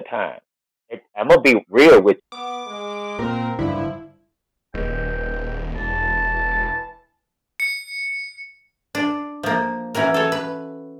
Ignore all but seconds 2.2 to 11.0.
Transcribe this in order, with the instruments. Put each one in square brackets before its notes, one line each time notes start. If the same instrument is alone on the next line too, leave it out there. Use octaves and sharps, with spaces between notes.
[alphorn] B3 [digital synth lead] D6
[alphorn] G#3
[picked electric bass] A#2 [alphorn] C4 [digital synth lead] A#4
[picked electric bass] F#1 G2 D3 [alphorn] F3 [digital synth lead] E4
[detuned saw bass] D#1 [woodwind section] C#2 G#2 G5
[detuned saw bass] E1 [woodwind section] E3 A5
[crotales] C#7
[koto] D4
F3 A#3
E3 C#4 F#4 A#4
A4 C#5
B4